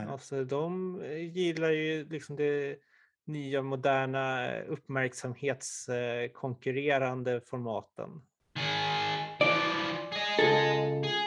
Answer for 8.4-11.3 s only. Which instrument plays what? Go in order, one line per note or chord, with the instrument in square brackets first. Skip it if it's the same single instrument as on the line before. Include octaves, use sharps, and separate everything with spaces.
[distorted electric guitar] D#3 G#4
[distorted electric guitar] E3 F3 [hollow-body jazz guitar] D5
[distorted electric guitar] G#4 D#5
[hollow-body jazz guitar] C#2 A4
[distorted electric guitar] G#4